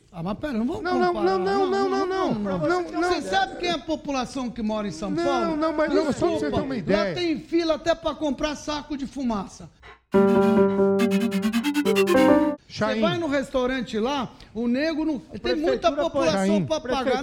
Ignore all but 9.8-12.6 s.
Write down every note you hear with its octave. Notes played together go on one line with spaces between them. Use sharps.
G3 A3
A#3
G3
A3
G3
G3
A#3
G3
A#3
G3
A3
A#3
D4
D4
G3 A4
G4
F4
C4 D#4
D4